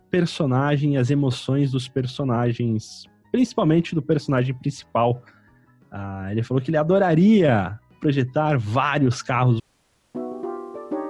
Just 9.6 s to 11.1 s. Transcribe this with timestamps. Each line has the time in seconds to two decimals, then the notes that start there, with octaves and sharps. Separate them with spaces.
10.15 B3 D#4 F#4 E5
10.31 G4
10.43 F4 G4
10.74 A4 D5
10.91 D4 D#4 G4 C#5 D#5